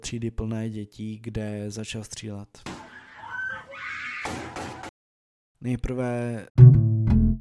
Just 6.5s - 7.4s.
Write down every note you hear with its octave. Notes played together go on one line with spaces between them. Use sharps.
B2 D3
A2
E1 A3